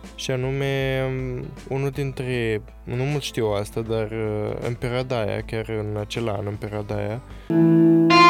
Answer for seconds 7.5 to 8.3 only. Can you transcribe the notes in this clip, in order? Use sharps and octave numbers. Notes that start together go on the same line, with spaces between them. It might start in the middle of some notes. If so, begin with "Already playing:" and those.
Already playing: E3 A3 D4
F4